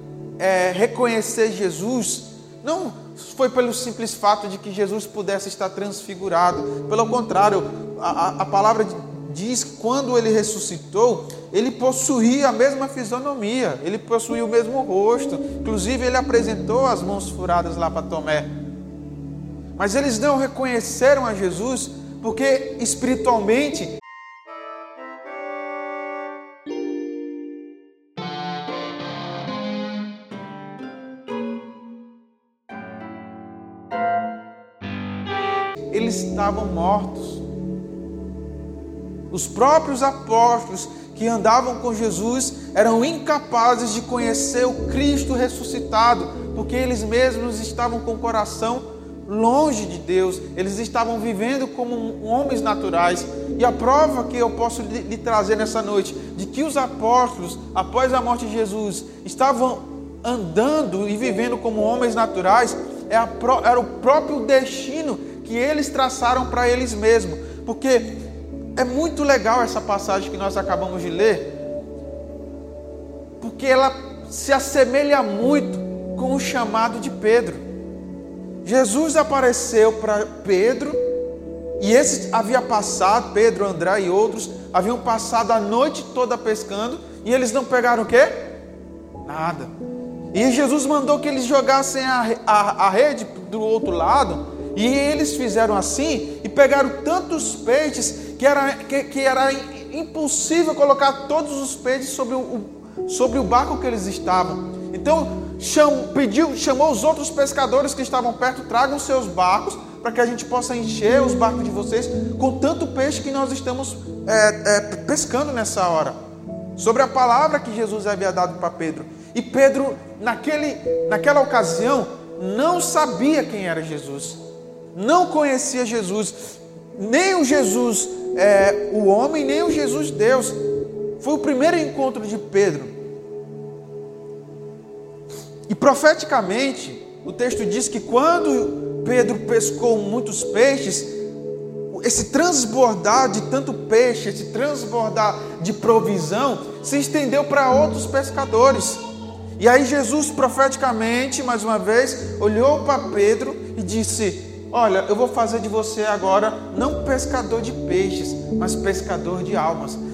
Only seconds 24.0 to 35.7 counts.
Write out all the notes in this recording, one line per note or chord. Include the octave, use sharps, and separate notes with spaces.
A#5 C6
E4 A4 D5 D#5
C4 E4 E5 A#5
D4 G4 C#5
D4 F4 G4 A#4
F3 A4 F#5
D4 F4 A#4 C5 D5
C#2 F3
G#3 C4
D3 G3 A3
C4 F5
A#3 G#4 B4 C#5
F#2 A2 G5
E4
A2 B4 C5 F5 A#5
G2 B3
B3 G4 G#4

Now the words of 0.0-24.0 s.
é, reconhecer Jesus, não foi pelo simples fato de que Jesus pudesse estar transfigurado. Pelo contrário, a, a palavra diz que quando ele ressuscitou, ele possuía a mesma fisionomia, ele possuía o mesmo rosto. Inclusive, ele apresentou as mãos furadas lá para Tomé. Mas eles não reconheceram a Jesus porque espiritualmente